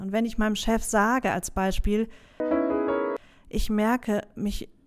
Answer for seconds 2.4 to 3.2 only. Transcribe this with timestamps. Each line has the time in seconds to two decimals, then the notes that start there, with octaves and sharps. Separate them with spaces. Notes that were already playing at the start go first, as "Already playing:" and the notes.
Already playing: B3 D#4
2.51 C#4 E4
2.69 G#4 B4
2.87 A#4 C#5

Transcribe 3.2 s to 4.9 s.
ich merke, mich